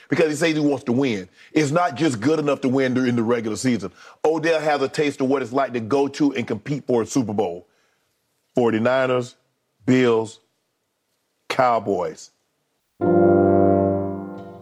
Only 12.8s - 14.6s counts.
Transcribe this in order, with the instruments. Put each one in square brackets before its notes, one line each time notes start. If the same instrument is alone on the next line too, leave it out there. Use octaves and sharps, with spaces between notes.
[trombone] G2 [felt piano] F3 F4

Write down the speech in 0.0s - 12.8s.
because he says he wants to win. It's not just good enough to win during the regular season. Odell has a taste of what it's like to go to and compete for a Super Bowl. 49ers, Bills, Cowboys,